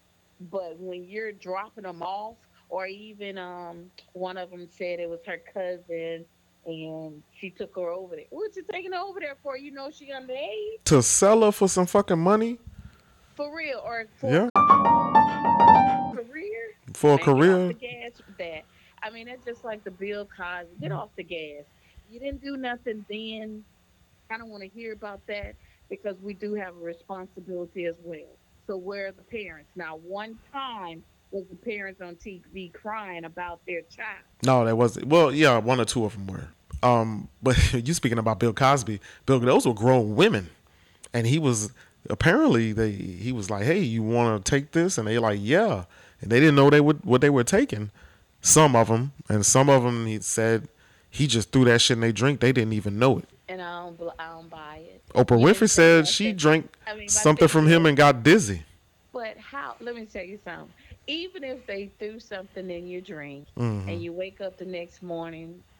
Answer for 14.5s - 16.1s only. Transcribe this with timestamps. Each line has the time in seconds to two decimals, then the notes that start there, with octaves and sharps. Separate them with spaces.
14.56 D6
14.70 C#6
14.85 A#5
15.15 A5
15.45 A#5
15.60 A#5
15.68 A5
15.75 G5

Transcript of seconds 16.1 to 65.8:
a career? for a Man, Get career. off the gas with that. I mean, that's just like the Bill Cosby. Get off the gas. You didn't do nothing then. I don't want to hear about that because we do have a responsibility as well. So where are the parents? Now, one time was the parents on TV crying about their child. No, that wasn't. Well, yeah, one or two of them were. Um, but you speaking about Bill Cosby? Bill, those were grown women, and he was apparently they. He was like, "Hey, you want to take this?" And they like, "Yeah," and they didn't know they would what they were taking. Some of them, and some of them, he said he just threw that shit in their drink. They didn't even know it. And I don't, I don't buy it. Oprah Winfrey said she nothing. drank I mean, something from him and got dizzy. But how? Let me tell you something. Even if they threw something in your drink Mhm. and you wake up the next morning,